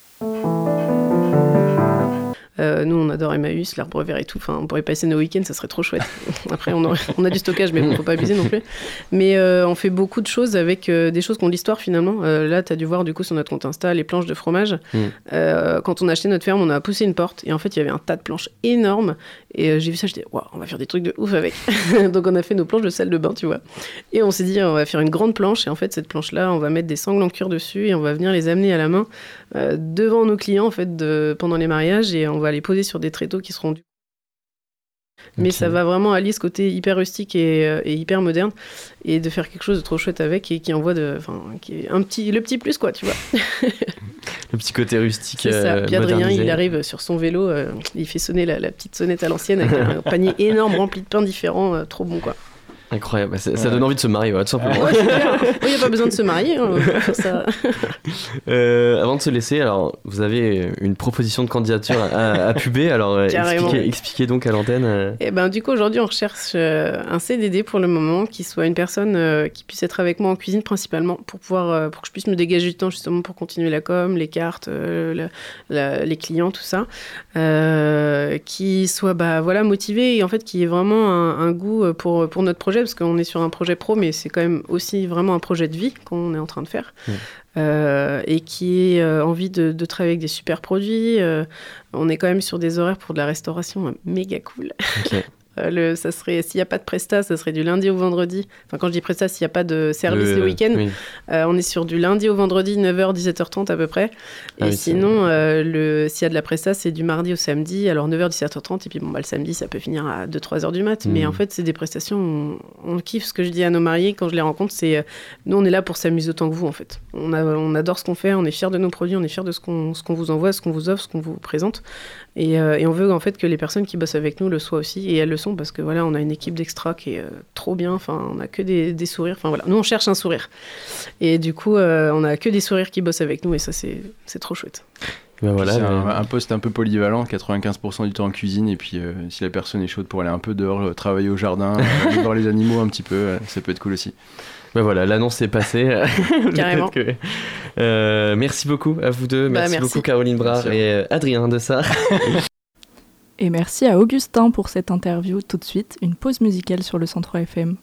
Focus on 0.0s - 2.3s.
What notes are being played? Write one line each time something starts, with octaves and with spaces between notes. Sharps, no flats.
A3
E3
D4
B3
F3
D3
G3
A2
B3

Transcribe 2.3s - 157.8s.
Euh, nous, on adore Emmaüs, l'arbre vert et tout. Enfin, on pourrait passer nos week-ends, ça serait trop chouette. Après, on, aurait- on a du stockage, mais bon, faut pas abuser non plus. Mais euh, on fait beaucoup de choses avec euh, des choses qui ont de l'histoire finalement. Là, tu as dû voir du coup sur notre compte Insta les planches de fromage. Mm. Quand on a acheté notre ferme, on a poussé une porte et en fait, il y avait un tas de planches énormes. Et j'ai vu ça, je dis, waouh, on va faire des trucs de ouf avec. Donc, on a fait nos planches de salle de bain, tu vois. Et on s'est dit, on va faire une grande planche. Et en fait, cette planche-là, on va mettre des sangles en cuir dessus et on va venir les amener à la main devant nos clients, en fait, de, pendant les mariages. Et on va les poser sur des tréteaux qui seront du. Mais ça va vraiment allier ce côté hyper rustique et, euh, et hyper moderne et de faire quelque chose de trop chouette avec et qui envoie de, enfin, qui est un petit, le petit plus quoi, tu vois. le petit côté rustique C'est ça. euh, Puis Adrien, il arrive sur son vélo, euh, il fait sonner la, la petite sonnette à l'ancienne avec un panier énorme rempli de pains différents, euh, trop bon quoi. Incroyable ça, donne envie de se marier ouais, tout simplement Ouais. Il n'y a pas besoin de se marier. hein, ça. Euh, avant de se laisser, alors vous avez une proposition de candidature à, à puber, alors euh, expliquez, expliquez donc à l'antenne. euh. Et ben du coup aujourd'hui on recherche un CDD pour le moment qui soit une personne qui puisse être avec moi en cuisine principalement pour pouvoir pour que je puisse me dégager du temps justement pour continuer la com, les cartes, la- la- les clients tout ça, euh, qui soit bah voilà motivé et en fait qui ait vraiment un, un goût pour pour notre projet parce qu'on est sur un projet pro mais c'est quand même aussi vraiment un projet de vie qu'on est en train de faire. Euh, et qui ait euh, envie de, de travailler avec des super produits. euh, on est quand même sur des horaires pour de la restauration euh, méga cool. Euh, le, ça serait, s'il n'y a pas de presta, ça serait du lundi au vendredi. Enfin, quand je dis presta, s'il n'y a pas de service le, week-end, oui. euh, on est sur du lundi au vendredi, 9h, 17h30 à peu près. Ah et oui, sinon, euh, le, s'il y a de la presta, c'est du mardi au samedi, alors 9h, 17h30. Et puis bon, bah, le samedi, ça peut finir à 2-3h du mat. Mais Mhm. en fait, c'est des prestations, on, on kiffe. Ce que je dis à nos mariés quand je les rencontre, c'est euh, nous, on est là pour s'amuser autant que vous, en fait. On, a, on adore ce qu'on fait, on est fiers de nos produits, on est fiers de ce qu'on, vous envoie, ce qu'on vous offre, ce qu'on vous présente. Et, et on veut en fait que les personnes qui bossent avec nous le soient aussi. Et elles le sont parce que voilà, on a une équipe d'extra qui est euh, trop bien. Enfin, on a que des, des sourires. Enfin voilà, nous on cherche un sourire. Et du coup, euh, on a que des sourires qui bossent avec nous et ça c'est, c'est trop chouette. Ben voilà, c'est un, un poste un peu polyvalent, 95% du temps en cuisine, et puis euh, si la personne est chaude pour aller un peu dehors, euh, travailler au jardin, euh, voir les animaux un petit peu, euh, ça peut être cool aussi. Ben voilà, l'annonce est passée. Carrément. Que- Euh, merci beaucoup à vous deux. Bah, Merci, merci. beaucoup Caroline Brard et euh, Adrien de ça. Et merci à Augustin pour cette interview. Tout de suite, une pause musicale sur le 103 FM.